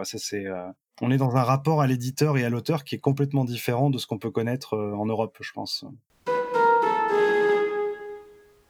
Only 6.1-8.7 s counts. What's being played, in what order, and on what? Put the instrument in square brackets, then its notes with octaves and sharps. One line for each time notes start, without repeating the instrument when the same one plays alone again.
[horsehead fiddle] B4
A#4
A4
G#4